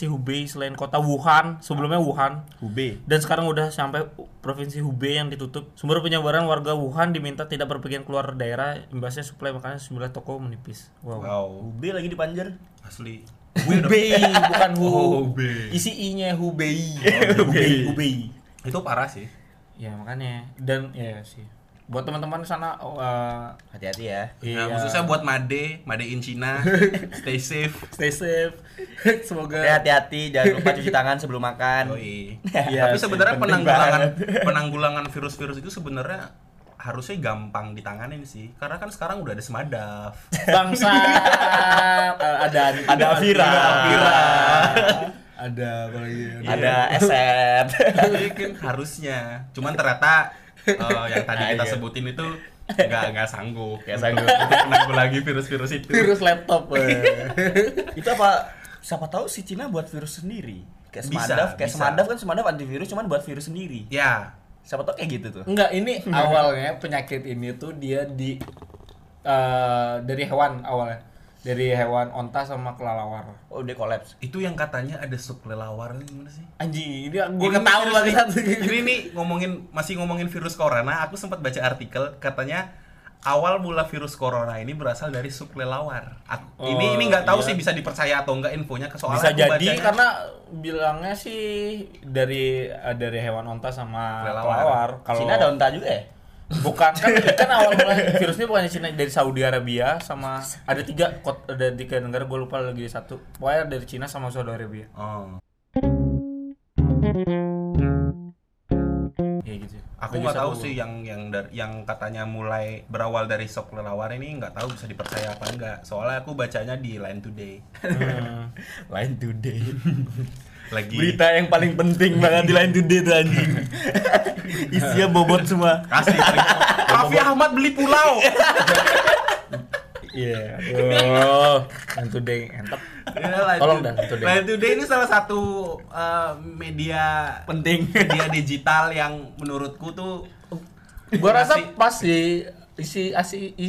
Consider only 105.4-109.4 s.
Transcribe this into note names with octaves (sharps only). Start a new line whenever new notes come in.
C4
C#2 C3 C#4
D#2 C#3
C4
G#3
F#3
F3
D#2 C#3
C#2 C#3 F3
F3